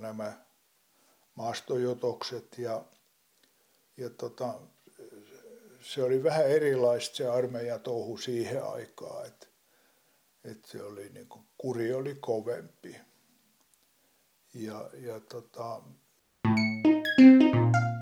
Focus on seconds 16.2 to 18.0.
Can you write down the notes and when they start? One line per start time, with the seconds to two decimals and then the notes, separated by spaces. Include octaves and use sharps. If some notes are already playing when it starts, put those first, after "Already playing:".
16.45 A2
16.57 C#7
16.85 D#4
17.05 G#6
17.18 C4
17.40 D#4
17.53 A#2
17.74 F5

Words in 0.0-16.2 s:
nämä maastojotokset ja, ja tota, se oli vähän erilaista se armeijan touhu siihen aikaan, että että se oli niin kuin, kuri oli kovempi. Ja, ja tota,